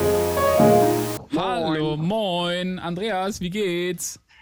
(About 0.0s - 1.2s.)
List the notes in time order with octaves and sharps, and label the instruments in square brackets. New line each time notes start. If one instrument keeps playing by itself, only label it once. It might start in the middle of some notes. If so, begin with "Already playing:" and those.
Already playing: [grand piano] F2 F3 G#3
C#5
D#5
A#2 G#3 F5
F4
D#4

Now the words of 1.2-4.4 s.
Hallo, moin. Andreas, wie geht's?